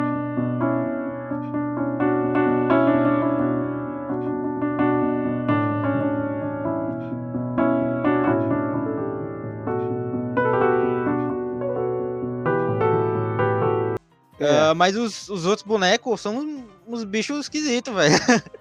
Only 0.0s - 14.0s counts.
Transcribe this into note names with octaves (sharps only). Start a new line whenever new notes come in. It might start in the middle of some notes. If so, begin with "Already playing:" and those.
Already playing: B2 D4
B2
B2
B2 C#4 E4
B2
B2
B2 D4
B2 D4
B2 C#4 E4
B2 D4 F#4
B2
D4 F#4
B2
B2 C#4 E4
D4
B2
D4
B2
C#4 E4
B2 D4 F#4
B2
B2
B2 D4 F#4
D4
B2
D4
B2
D4
B2 D4 F#4
B2
B2
A2 D4
A2
C#4
A2
D4
A2
E3 D4
E3 C#4 E4
B2
B2
B2
B2 C#4 E4
B2
B2 D4 F#4
F#4
A2 C#4 E4
A2 D4
A2 C#4 E4
A4
E3 E4 G4
E3
A2
B2 F#4 A4
B2
B2
B2 B4
A4
G4
B2 F#4 A4
B2
B2 D4 F#4
B2 D4 F#4
B2
C#5
B4
B2 F#4 A4
B2
B2
E3 G4 B4
A2
F#4 A4
E3
A2
A2 G4 B4
A2 F#4 A4